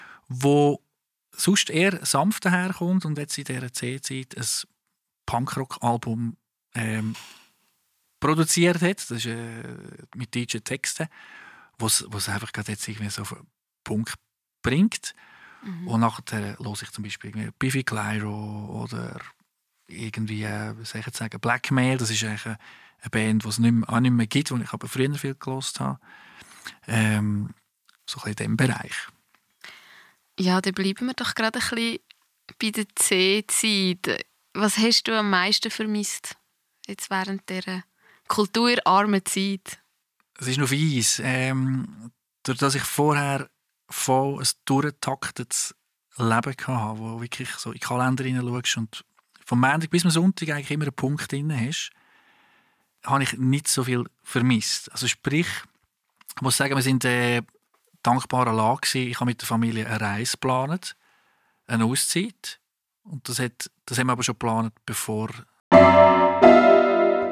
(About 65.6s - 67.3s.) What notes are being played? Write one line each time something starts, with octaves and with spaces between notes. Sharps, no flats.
F#2 C4 D5 E5 C7
G3 B3 D#4 F4 E5 F5